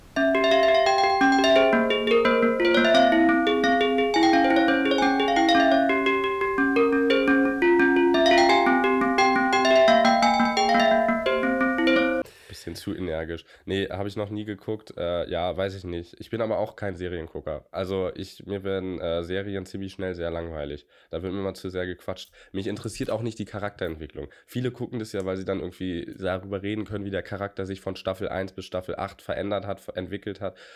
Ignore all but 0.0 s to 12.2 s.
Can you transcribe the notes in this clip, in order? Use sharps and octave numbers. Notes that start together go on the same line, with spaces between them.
C#4 E5
G4
E5
G4 F5
E5
G4
F5
G4 G5
G5
G4
G5
C#4 G5
G5
G4
E5
G#4 C5
A#3
G#4
G#4 A#4
A#3 C5
A#3
F4 C5
A#3 C#5
E5
C4 F5
E4
C4
G#4
C4 F5
G#4
G#4
E4 G#5
G5
C#4 F5
C5
E4
C#5
C#4 C5
G#4
C#5
G#5
C#4 G5
G#4
F5
E4 G5
F5
C#4 E5
C#4 C#5
G4
G4
G4
G4
C#4
C#4 A#4
C#4
G#4 C5
C#4
C#4
F4
C#4
F4
C#4 E5
F5
F4
G5
G4 G#5
C4
G4
C4
G4 G5
C4
G4 G5
E5
G4
E5
A#3 F5
A#3 G5
A#3 G#5
G#5
A#3
G#5
G#4 G5
F5
A#3
E5
A#3
A#3
G4 C5
C4
C4
E4
C5
C4 C#5